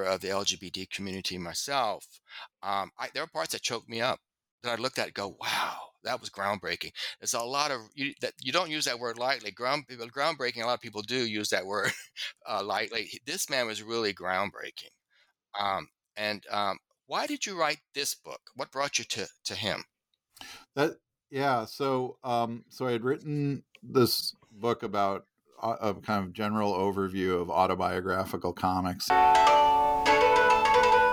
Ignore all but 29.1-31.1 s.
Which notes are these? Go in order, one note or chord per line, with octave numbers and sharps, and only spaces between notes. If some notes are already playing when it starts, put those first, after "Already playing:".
Already playing: C#4 F#4 A4
E5
D5
A3 D4 A4 C#5
B4
B4
A4
C#5
B4
A4
B4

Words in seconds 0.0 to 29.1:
of the LGBT community myself, um, I, there are parts that choke me up that I looked at go, "Wow, that was groundbreaking." There's a lot of you, that you don't use that word lightly. Ground groundbreaking. A lot of people do use that word uh, lightly. This man was really groundbreaking. Um, and um, why did you write this book? What brought you to to him? That yeah. So um, so I had written this book about a kind of general overview of autobiographical comics